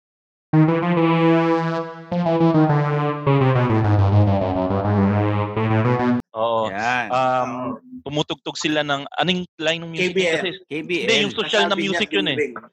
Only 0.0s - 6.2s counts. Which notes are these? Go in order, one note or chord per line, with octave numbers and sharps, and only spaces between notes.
D#3
E3
F3
E3
F3
E3
E3
D#3
D3
C#3
C3
B2
A2
G#2
G2
G#2
G2
F#2
F#2
G2
G#2
G2
G#2
A2
A2
B2
B2